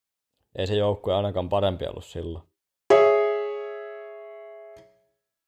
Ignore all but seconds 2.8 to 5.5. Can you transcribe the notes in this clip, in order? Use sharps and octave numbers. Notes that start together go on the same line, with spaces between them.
G#4 C#5 E5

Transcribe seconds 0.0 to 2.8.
ei se joukkue ainakaan parempi ollut silloin